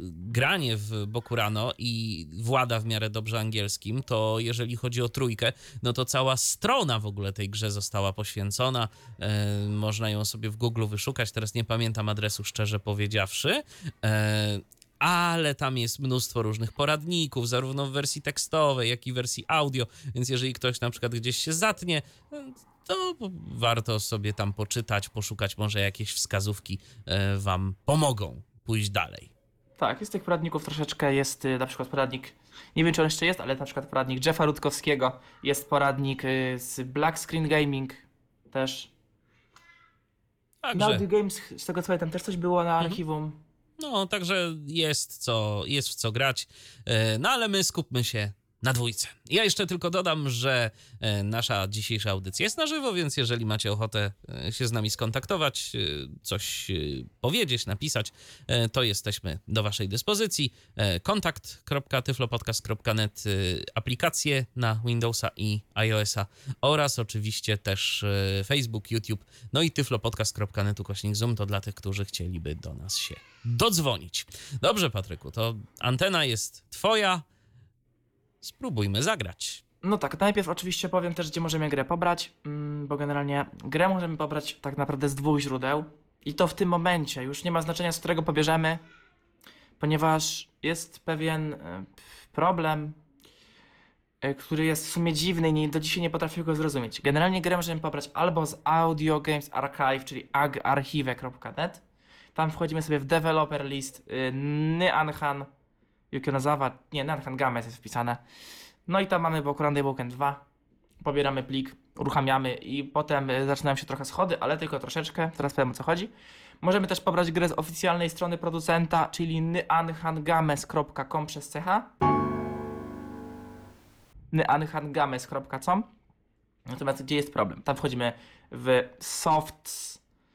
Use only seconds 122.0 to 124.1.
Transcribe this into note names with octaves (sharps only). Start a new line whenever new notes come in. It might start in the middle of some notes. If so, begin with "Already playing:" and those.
G1 D2 G#5 C#6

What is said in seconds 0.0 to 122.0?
granie w Bokurano i włada w miarę dobrze angielskim, to jeżeli chodzi o trójkę, no to cała strona w ogóle tej grze została poświęcona. E, można ją sobie w Google wyszukać, teraz nie pamiętam adresu szczerze powiedziawszy. E, ale tam jest mnóstwo różnych poradników, zarówno w wersji tekstowej, jak i wersji audio, więc jeżeli ktoś na przykład gdzieś się zatnie, to warto sobie tam poczytać, poszukać, może jakieś wskazówki e, wam pomogą pójść dalej. Tak, jest tych poradników troszeczkę, jest y, na przykład poradnik, nie wiem czy on jeszcze jest, ale na przykład poradnik Jeffa Rutkowskiego, jest poradnik y, z Black Screen Gaming też. Na Także, Audio Games, z tego co pamiętam, też coś było na Mhm. archiwum. no, także jest, co, jest w co grać, e, no ale my skupmy się na dwójce. Ja jeszcze tylko dodam, że e, nasza dzisiejsza audycja jest na żywo, więc jeżeli macie ochotę e, się z nami skontaktować, e, coś powiedzieć, napisać, to jesteśmy do waszej dyspozycji. Kontakt.tyflopodcast.net, aplikacje na Windowsa i iOSa oraz oczywiście też Facebook, YouTube, no i tyflopodcast.net ukośnik Zoom to dla tych, którzy chcieliby do nas się dodzwonić. Dobrze, Patryku, to antena jest twoja. Spróbujmy zagrać. No tak, najpierw oczywiście powiem też, gdzie możemy grę pobrać, mm, bo generalnie grę możemy pobrać tak naprawdę z dwóch źródeł. I to w tym momencie, już nie ma znaczenia, z którego pobierzemy, ponieważ jest pewien e, problem, e, który jest w sumie dziwny i do dzisiaj nie potrafię go zrozumieć. Generalnie grę możemy pobrać albo z Audio Games Archive, czyli agarchive.net. Tam wchodzimy sobie w developer list y, Nyanhan Yukionazawa, nie, Nyanhan Games jest wpisane. No i tam mamy Bokuran Woken 2. Pobieramy plik, uruchamiamy i potem y, zaczynają się trochę schody, ale tylko troszeczkę. Teraz powiem o co chodzi. Możemy też pobrać grę z oficjalnej strony producenta, czyli nyanhangames.com przez ch